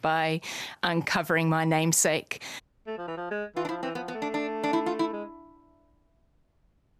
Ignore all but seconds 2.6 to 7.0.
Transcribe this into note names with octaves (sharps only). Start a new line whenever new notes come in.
A3
F3
E3
F3
G#3
E3 F4
D4
F3 E4
E3 C4
F3 B3
B3
A3
D4
D4
D4
E4
F4
E4
G#3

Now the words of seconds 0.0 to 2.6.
By uncovering my namesake,